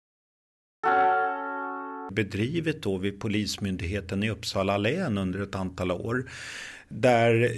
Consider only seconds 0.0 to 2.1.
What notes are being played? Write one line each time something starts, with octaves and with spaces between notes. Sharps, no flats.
C#4 F#4 A4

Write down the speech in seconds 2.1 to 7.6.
bedrivit då vid Polismyndigheten i Uppsala län under ett antal år. Där